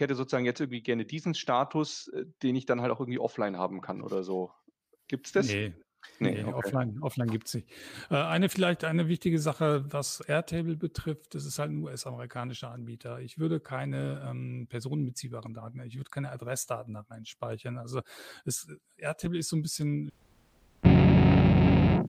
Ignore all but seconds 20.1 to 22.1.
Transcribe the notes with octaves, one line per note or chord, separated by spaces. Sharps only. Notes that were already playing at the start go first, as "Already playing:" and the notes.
A1 F2 C#3 F#3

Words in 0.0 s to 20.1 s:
hätte sozusagen jetzt irgendwie gerne diesen Status, äh, den ich dann halt auch irgendwie offline haben kann oder so. Gibt es das? Nee, Nee, okay. offline, offline gibt es nicht. Äh, eine vielleicht eine wichtige Sache, was Airtable betrifft, das ist halt ein US-amerikanischer Anbieter. Ich würde keine ähm, personenbeziehbaren Daten, ich würde keine Adressdaten da rein speichern. Also es, Airtable ist so ein bisschen